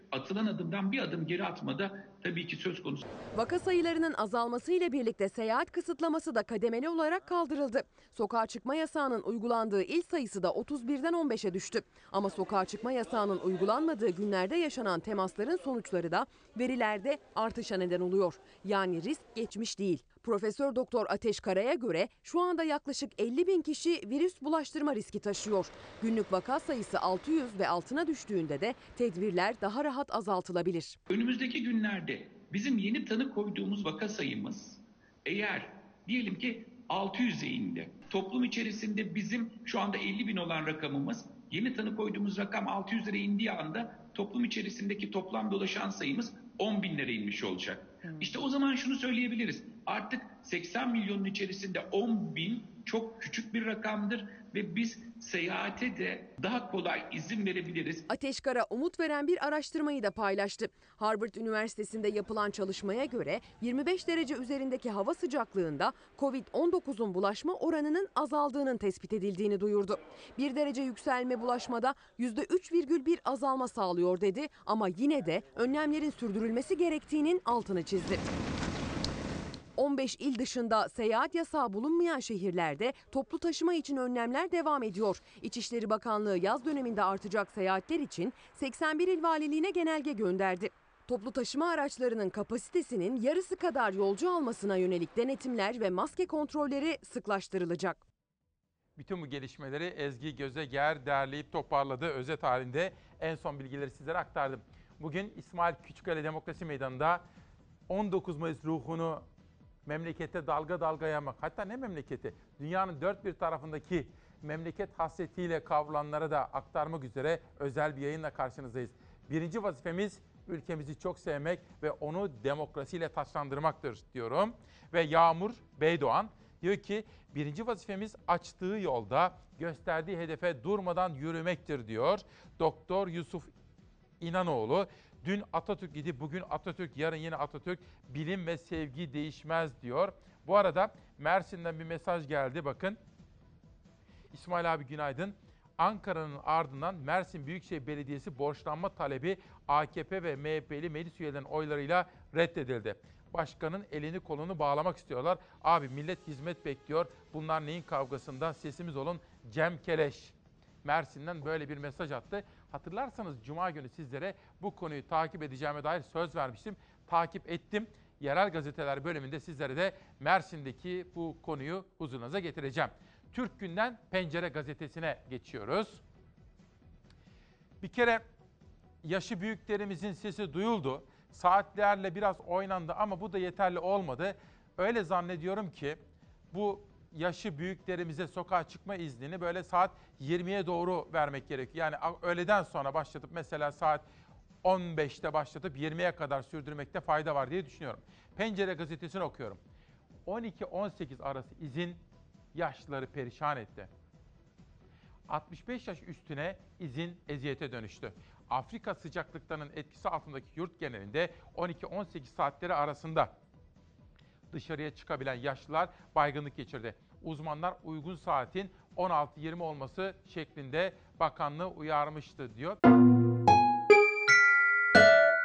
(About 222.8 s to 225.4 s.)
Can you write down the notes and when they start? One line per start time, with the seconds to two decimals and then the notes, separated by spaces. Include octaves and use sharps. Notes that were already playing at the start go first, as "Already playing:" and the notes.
222.84 A#2 B3 F4
223.47 G#5
223.90 G#4 D7
224.28 F6 B6 C#7
224.95 D5 E5 F#6